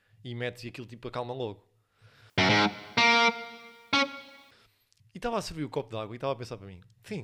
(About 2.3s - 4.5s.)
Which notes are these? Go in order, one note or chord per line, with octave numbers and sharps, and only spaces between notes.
F#2
G#2
A#3
C#4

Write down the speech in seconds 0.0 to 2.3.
E metes e aquilo tipo acalma logo.